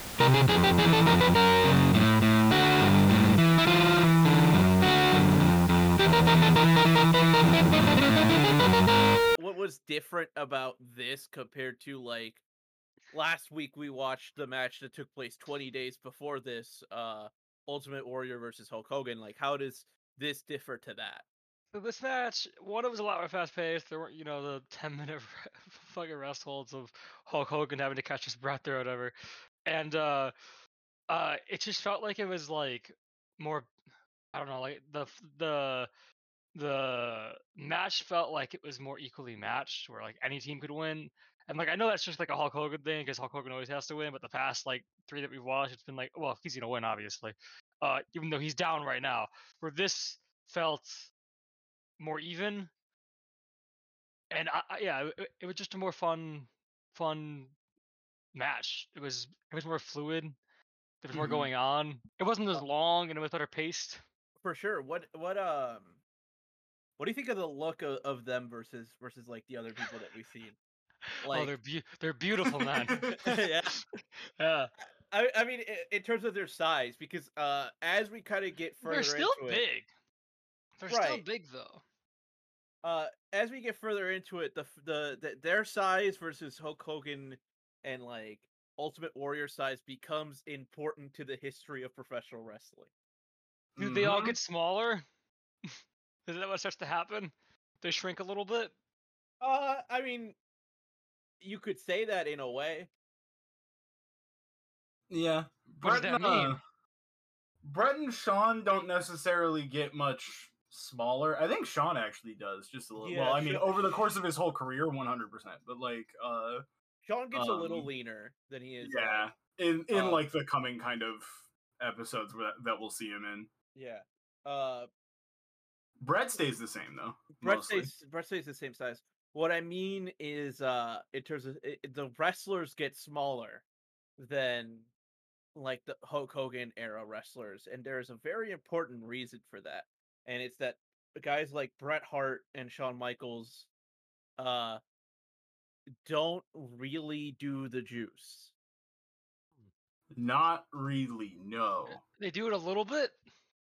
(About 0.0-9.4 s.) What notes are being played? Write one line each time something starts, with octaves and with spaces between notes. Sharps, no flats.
C3 A#4
G#4
F2 G#4
G4
E3 G#4
A4
F2 A#4
B4
F#2 A#4
C#3
A2
A2
D3 F#4
G2
A2
E3
E4
E3 F4
E3
D3
F#2
D3 F#4
F#2
F2
F2
E2 G4
A#4
E3 A#4
A4
E3 A#4
A#4
E3
A#4
E3 B4
A#4
F2
E4
A2 D#4
D4
C4
A2 C#4
D#4
D3 E4
G#4
F#2 B4
A#4
G#2 A#4